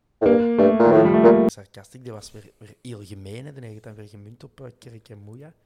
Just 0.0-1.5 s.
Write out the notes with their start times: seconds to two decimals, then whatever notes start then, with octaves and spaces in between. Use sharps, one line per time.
0.22 A2
0.25 G2 A#3
0.58 G2 A3
0.79 A#2
0.85 D#3
0.92 A2 F3
1.05 G3
1.14 A3
1.24 A#2 A#3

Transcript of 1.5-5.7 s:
Sarcastic, die was weer, weer heel gemeen. hè. Die heeft dan weer gemunt op uh, Kerk en Moeja.